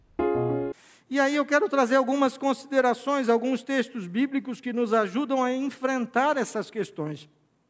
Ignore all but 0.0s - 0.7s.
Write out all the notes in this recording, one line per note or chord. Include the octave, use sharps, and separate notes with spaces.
C#4 F4 G#4
B2
C#4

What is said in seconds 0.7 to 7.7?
E aí eu quero trazer algumas considerações, alguns textos bíblicos que nos ajudam a enfrentar essas questões,